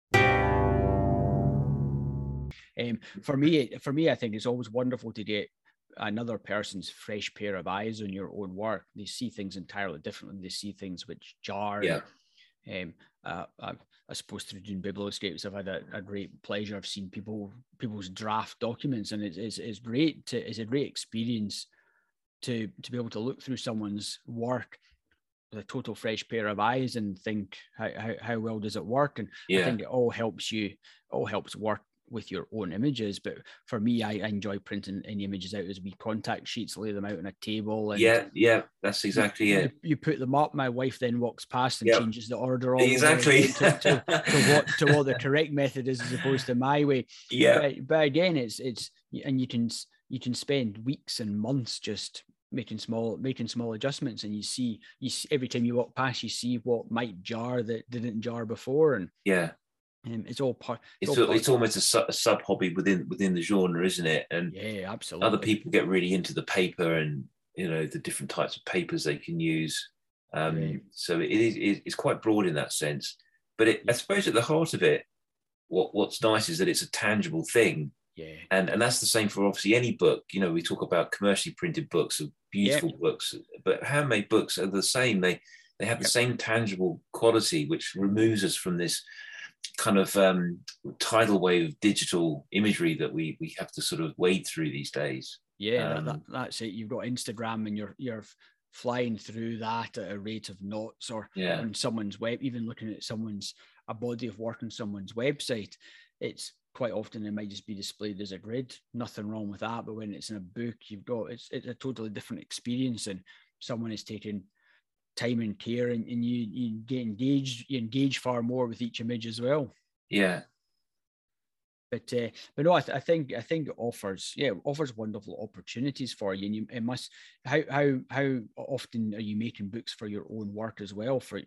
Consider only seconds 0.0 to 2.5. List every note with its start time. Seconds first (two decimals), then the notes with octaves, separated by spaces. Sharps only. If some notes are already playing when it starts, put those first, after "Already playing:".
0.14 G1 C#2 G2 B2 G4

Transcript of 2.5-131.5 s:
um, for me, for me, I think it's always wonderful to get another person's fresh pair of eyes on your own work. They see things entirely differently. They see things which jar. Yeah. Um, uh, I, I, suppose through doing biblioscapes, I've had a, a, great pleasure. I've seen people people's draft documents, and it's, it's, it's great to it's a great experience to to be able to look through someone's work with a total fresh pair of eyes and think how, how, how well does it work and yeah. i think it all helps you all helps work with your own images. But for me, I, I, enjoy printing any images out as we contact sheets, lay them out on a table. And yeah, yeah, that's exactly you, it. You put them up. My wife then walks past and yep. changes the order all exactly to, to, to, what to what the correct method is as opposed to my way. Yeah, but, but again, it's it's and you can you can spend weeks and months just making small making small adjustments and you see you see, every time you walk past you see what might jar that didn't jar before and yeah um, it's all part. It's, it's, all it's almost a, su- a, sub hobby within within the genre, isn't it? And yeah, absolutely. Other people get really into the paper and you know the different types of papers they can use. Um, yeah. So it is it's quite broad in that sense. But it, yeah. I suppose at the heart of it, what what's nice is that it's a tangible thing. Yeah. And and that's the same for obviously any book. You know, we talk about commercially printed books, beautiful yeah. books, but handmade books are the same. They they have the same tangible quality, which removes us from this kind of um, tidal wave of digital imagery that we we have to sort of wade through these days. Yeah, um, that, that's it. You've got Instagram, and you're you're flying through that at a rate of knots, or yeah. on someone's web, even looking at someone's a body of work on someone's website. It's quite often it might just be displayed as a grid. Nothing wrong with that, but when it's in a book, you've got it's it's a totally different experience, and someone is taking time and care and, and you you get engaged you engage far more with each image as well. Yeah. But uh, but no I, th- I think i think it offers yeah it offers wonderful opportunities for you and you it must how how how often are you making books for your own work as well for